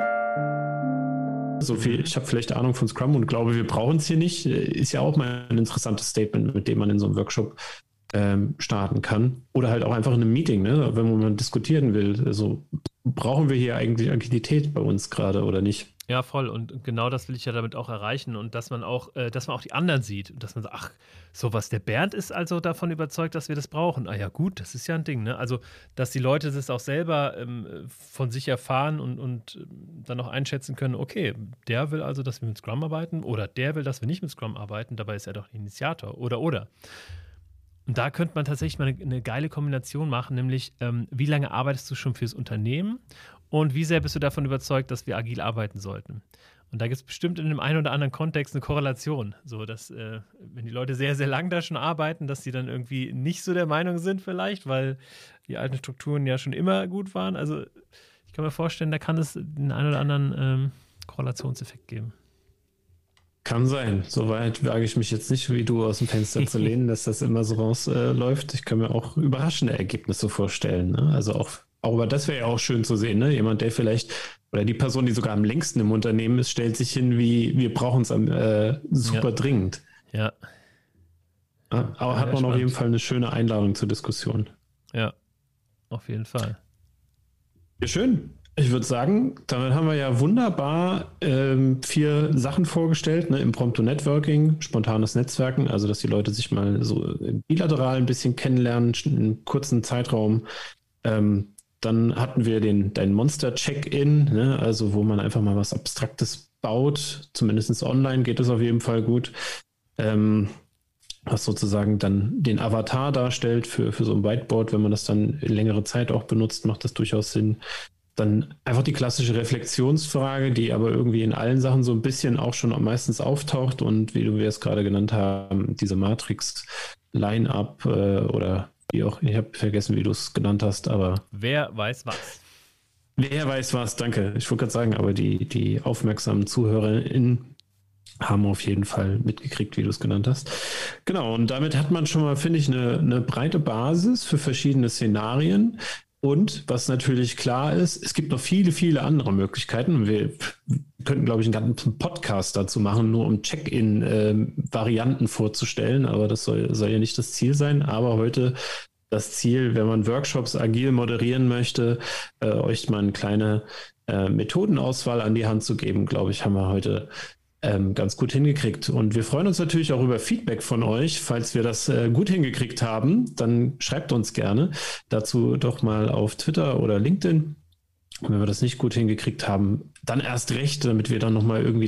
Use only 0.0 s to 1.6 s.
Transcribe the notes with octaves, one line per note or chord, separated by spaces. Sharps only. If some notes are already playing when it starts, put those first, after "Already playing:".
Already playing: A3 D5 F5
D3
C4
A3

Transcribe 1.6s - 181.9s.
so viel, mhm. ich habe vielleicht Ahnung von Scrum und glaube, wir brauchen es hier nicht, äh, ist ja auch mal ein interessantes Statement, mit dem man in so einem Workshop ähm, starten kann. Oder halt auch einfach in einem Meeting, ne? wenn man diskutieren will. Also brauchen wir hier eigentlich Agilität bei uns gerade oder nicht? Ja, voll. Und genau das will ich ja damit auch erreichen. Und dass man auch, äh, dass man auch die anderen sieht. Und dass man sagt, ach, sowas, der Bernd ist also davon überzeugt, dass wir das brauchen. Ah ja, gut, das ist ja ein Ding, ne? Also, dass die Leute das auch selber ähm, von sich erfahren und, und ähm, dann auch einschätzen können, okay, der will also, dass wir mit Scrum arbeiten oder der will, dass wir nicht mit Scrum arbeiten, dabei ist er doch Initiator oder oder. Und da könnte man tatsächlich mal eine, eine geile Kombination machen, nämlich ähm, wie lange arbeitest du schon fürs Unternehmen und wie sehr bist du davon überzeugt, dass wir agil arbeiten sollten. Und da gibt es bestimmt in dem einen oder anderen Kontext eine Korrelation, so dass äh, wenn die Leute sehr, sehr lang da schon arbeiten, dass sie dann irgendwie nicht so der Meinung sind vielleicht, weil die alten Strukturen ja schon immer gut waren. Also ich kann mir vorstellen, da kann es den einen oder anderen ähm, Korrelationseffekt geben. Kann sein. Soweit wage ich mich jetzt nicht, wie du aus dem Fenster zu lehnen, dass das immer so rausläuft. Äh, ich kann mir auch überraschende Ergebnisse vorstellen. Ne? Also auch, auch aber das wäre ja auch schön zu sehen. Ne? Jemand, der vielleicht, oder die Person, die sogar am längsten im Unternehmen ist, stellt sich hin, wie wir brauchen es äh, super ja. dringend. Ja. ja aber ja, hat man spannend. auf jeden Fall eine schöne Einladung zur Diskussion. Ja, auf jeden Fall. Ja, schön. Ich würde sagen, damit haben wir ja wunderbar ähm, vier Sachen vorgestellt. Ne? Impromptu Networking, spontanes Netzwerken, also dass die Leute sich mal so bilateral ein bisschen kennenlernen, in kurzen Zeitraum. Ähm, dann hatten wir den dein Monster-Check-In, ne? also wo man einfach mal was Abstraktes baut. Zumindest online geht es auf jeden Fall gut. Ähm, was sozusagen dann den Avatar darstellt für, für so ein Whiteboard. Wenn man das dann längere Zeit auch benutzt, macht das durchaus Sinn. Dann einfach die klassische Reflexionsfrage, die aber irgendwie in allen Sachen so ein bisschen auch schon meistens auftaucht und wie du wir es gerade genannt haben, diese Matrix-Line-Up äh, oder wie auch, ich habe vergessen, wie du es genannt hast, aber. Wer weiß was? Wer weiß was, danke. Ich wollte gerade sagen, aber die, die aufmerksamen ZuhörerInnen haben auf jeden Fall mitgekriegt, wie du es genannt hast. Genau, und damit hat man schon mal, finde ich, eine, eine breite Basis für verschiedene Szenarien. Und was natürlich klar ist, es gibt noch viele, viele andere Möglichkeiten. Wir könnten, glaube ich, einen ganzen Podcast dazu machen, nur um Check-in-Varianten ähm, vorzustellen. Aber das soll, soll ja nicht das Ziel sein. Aber heute das Ziel, wenn man Workshops agil moderieren möchte, äh, euch mal eine kleine äh, Methodenauswahl an die Hand zu geben, glaube ich, haben wir heute ähm, ganz gut hingekriegt. Und wir freuen uns natürlich auch über Feedback von euch. Falls wir das äh, gut hingekriegt haben, dann schreibt uns gerne dazu doch mal auf Twitter oder LinkedIn. Wenn wir das nicht gut hingekriegt haben, dann erst recht, damit wir dann nochmal irgendwie